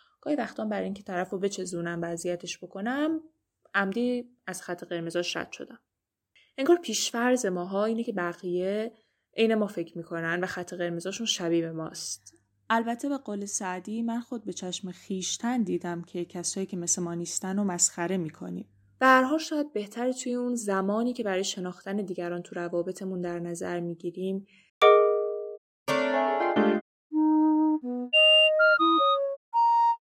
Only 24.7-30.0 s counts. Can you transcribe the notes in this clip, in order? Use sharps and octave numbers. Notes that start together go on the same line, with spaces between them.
G#4 A#4 D#5 F#5 D6 D7
A3 C4 D4 A#4 C#5 D6
C#5 E5 G#5
G#4
F4 D#5 G5 C6 C7
G#3 A3 D4 F4 G4 G6
D#4
B3
D#5 F7
F6
E4 D#6
C#5
A#5